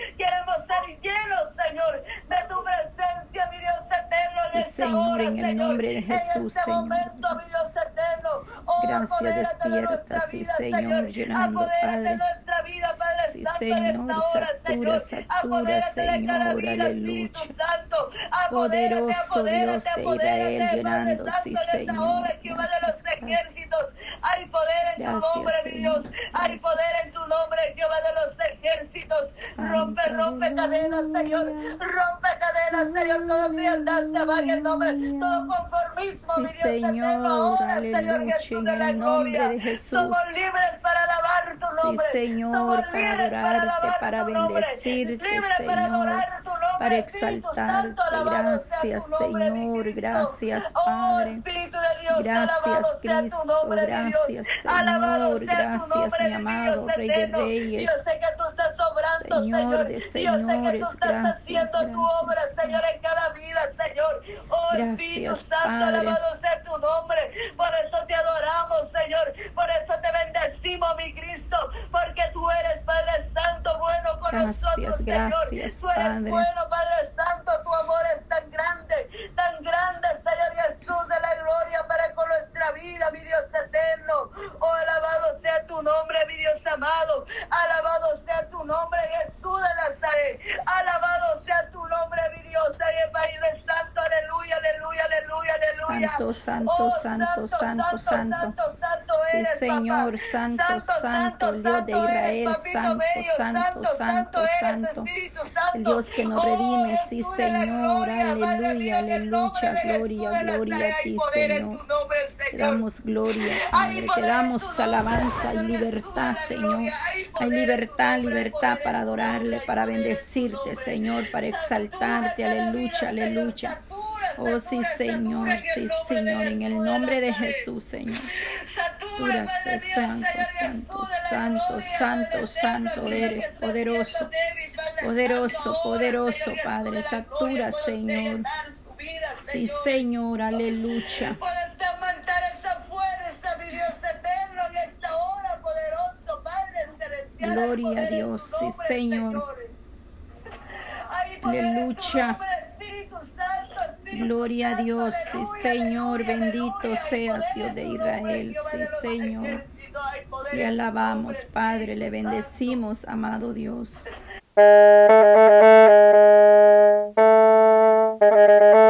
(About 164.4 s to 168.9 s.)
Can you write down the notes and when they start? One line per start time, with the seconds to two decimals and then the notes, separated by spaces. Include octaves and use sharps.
164.57 G#3
165.09 A3
165.22 G#3
165.35 A3
165.48 G#3
165.61 A3
165.87 G#3
166.13 G#3
167.18 A3
168.21 G#3
168.31 A3
168.35 G#3
168.48 G#3
168.60 G#3
168.73 A3